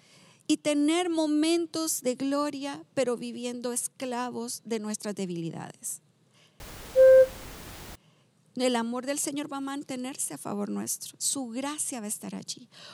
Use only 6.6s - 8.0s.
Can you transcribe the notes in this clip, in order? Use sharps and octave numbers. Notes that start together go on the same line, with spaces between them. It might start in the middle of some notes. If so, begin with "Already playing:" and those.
C5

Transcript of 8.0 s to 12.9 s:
El amor del Señor va a mantenerse a favor nuestro. Su gracia va a estar allí.